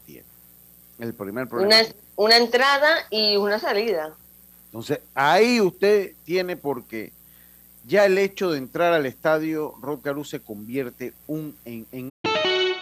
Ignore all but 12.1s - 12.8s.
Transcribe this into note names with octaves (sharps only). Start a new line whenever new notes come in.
A4
D#5
F#4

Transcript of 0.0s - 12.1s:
tiene. El primer problema. Una, una entrada y una salida. Entonces, ahí usted tiene porque ya el hecho de entrar al estadio Rod se convierte en,